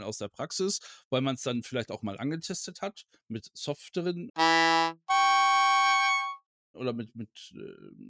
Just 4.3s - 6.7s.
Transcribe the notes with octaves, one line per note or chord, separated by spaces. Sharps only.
E3
G5 C#6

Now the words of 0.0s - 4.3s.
aus der Praxis, weil man's dann vielleicht auch mal angetestet hat mit softeren